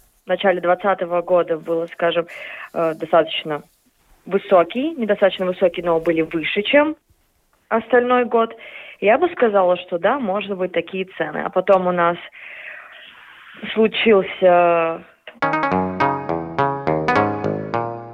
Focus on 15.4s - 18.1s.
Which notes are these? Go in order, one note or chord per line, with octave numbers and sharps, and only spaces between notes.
D#3 C#4
D#4
C#4
F#2
C#3 D#4
E2
C#3
D#2
B3
G#2 C#4
G#1
A#2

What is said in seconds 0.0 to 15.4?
начале 2020 года было, скажем, э, достаточно высокий, недостаточно высокий, но были выше, чем остальной год. Я бы сказала, что да, может быть такие цены. А потом у нас случился,